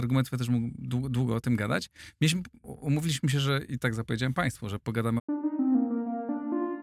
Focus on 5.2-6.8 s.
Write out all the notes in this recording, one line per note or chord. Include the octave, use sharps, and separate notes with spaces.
D4
D#4
C4
A#3
A#3
A#3
D4
F4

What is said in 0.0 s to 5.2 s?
argumentów, ja też mógł długo, długo o tym gadać. Mieliśmy, umówiliśmy się, że i tak zapowiedziałem Państwu, że pogadamy